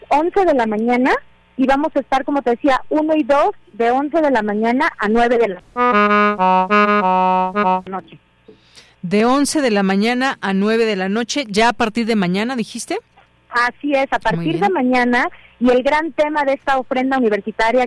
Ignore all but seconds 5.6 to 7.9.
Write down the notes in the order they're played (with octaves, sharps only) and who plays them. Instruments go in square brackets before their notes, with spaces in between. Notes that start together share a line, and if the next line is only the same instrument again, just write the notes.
[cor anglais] B3
G#3
G#3
F#3
G#3
G#3
F#3
G#3
F#3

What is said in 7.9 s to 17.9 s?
noche. De 11 de la mañana a 9 de la noche, ya a partir de mañana, dijiste? Así es, a partir de mañana. Y el gran tema de esta ofrenda universitaria,